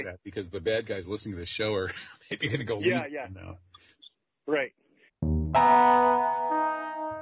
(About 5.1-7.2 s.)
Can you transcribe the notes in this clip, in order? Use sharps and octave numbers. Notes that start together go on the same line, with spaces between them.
D#2
B3 E5 G#5 A#5
D#4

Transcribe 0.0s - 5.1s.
that because the bad guys listening to the show are maybe going to go. Yeah, yeah. Now. Right.